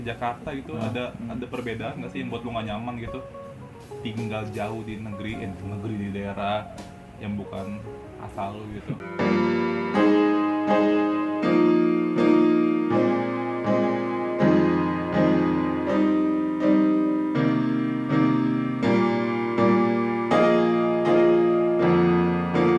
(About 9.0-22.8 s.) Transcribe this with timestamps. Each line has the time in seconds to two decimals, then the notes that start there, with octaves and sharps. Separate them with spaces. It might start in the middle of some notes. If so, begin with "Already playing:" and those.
Already playing: G2 F3
9.19 G2 F3 A#3
9.94 G#3 D#4 G#4 C5
10.67 G#3 D#4 G#4 C5
11.42 F3 A#3 D#4
12.16 F3 A#3 D#4
12.90 A#2 G#3 C4
13.64 A#2 G#3 C4
14.39 F2 D#3 G#3 C4
15.13 F2 D#3 G#3 C4
15.87 G3 C4 D#4
16.60 G3 C4 D#4
17.35 C3 D#3 A#3
18.09 C3 D#3 A#3
18.83 A#2 G3 A#3
19.58 A#2 G3 A#3
20.31 F3 A#3 F4 G#4 D#5
21.05 F3 A#3 F4 G#4 D#5
21.79 F2 D3 F3 A#3
22.54 D3 F3 A#3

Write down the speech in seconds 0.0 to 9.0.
Jakarta gitu ada ada perbedaan nggak sih yang buat lu nggak nyaman gitu? Tinggal jauh di negeri, eh, negeri di daerah yang bukan asal lu gitu.